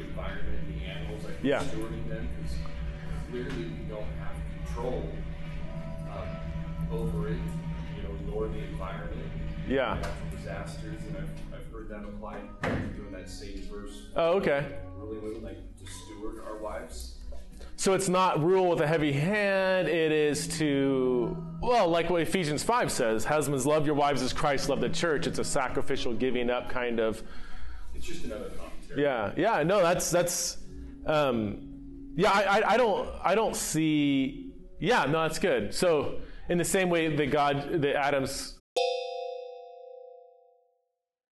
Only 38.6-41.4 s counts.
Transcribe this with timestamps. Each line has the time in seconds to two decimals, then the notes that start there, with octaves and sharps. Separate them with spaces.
38.76 B4 C5 F5 G5